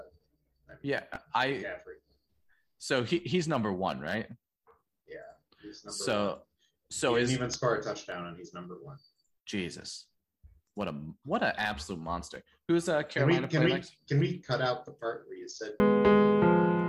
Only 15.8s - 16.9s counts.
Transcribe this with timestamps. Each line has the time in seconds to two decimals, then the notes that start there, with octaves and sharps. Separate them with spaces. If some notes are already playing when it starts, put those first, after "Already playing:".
Already playing: G#3 B3
16.05 G#3
16.42 F3